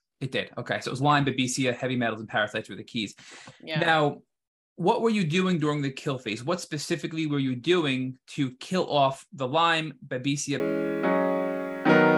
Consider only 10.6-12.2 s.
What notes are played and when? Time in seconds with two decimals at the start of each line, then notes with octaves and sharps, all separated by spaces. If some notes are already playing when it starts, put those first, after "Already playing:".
Already playing: E3 G#3 C#4
11.03 F#3 C#4 G#4 D#5
11.85 D#3 F#3 B3 D#4 A#4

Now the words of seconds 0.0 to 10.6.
It did. Okay, so it was Lyme, Babesia, heavy metals, and parasites were the keys. Yeah. Now, what were you doing during the kill phase? What specifically were you doing to kill off the Lyme, Babesia?